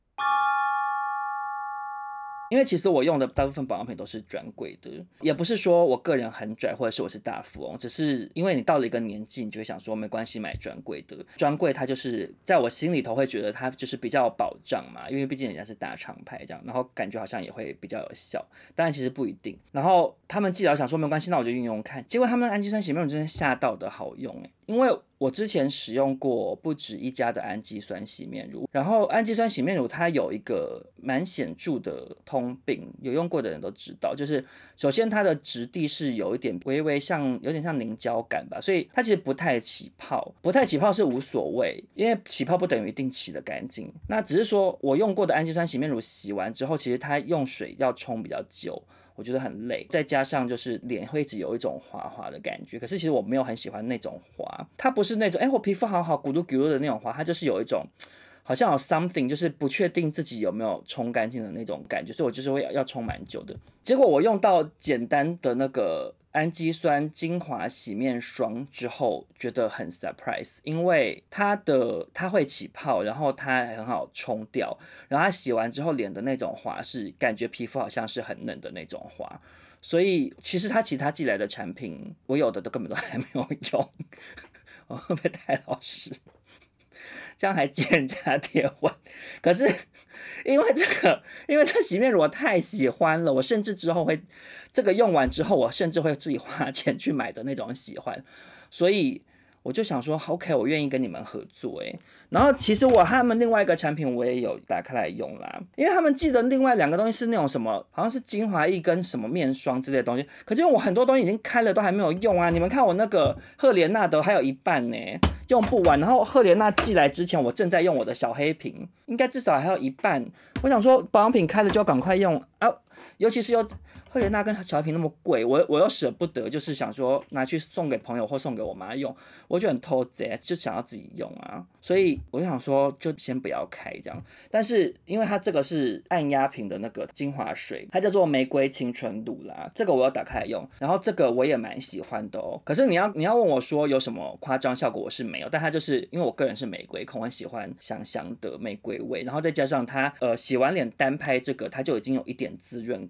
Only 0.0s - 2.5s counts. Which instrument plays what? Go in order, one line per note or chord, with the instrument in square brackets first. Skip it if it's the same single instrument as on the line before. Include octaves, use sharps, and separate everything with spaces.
[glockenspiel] G#5 C#6 D6 F6 A6